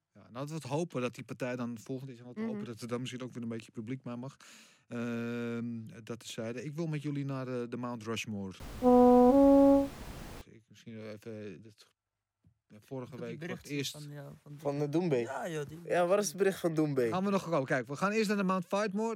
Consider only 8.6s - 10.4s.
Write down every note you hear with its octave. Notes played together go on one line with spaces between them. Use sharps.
B3
C#4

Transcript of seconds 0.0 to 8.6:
Ja, nou, laten we het hopen dat die partij dan volgend is. En laten we Mhm. hopen dat er dan misschien ook weer een beetje publiek bij mag. Ehm dat is zijde. Ik wil met jullie naar de, de Mount Rushmore.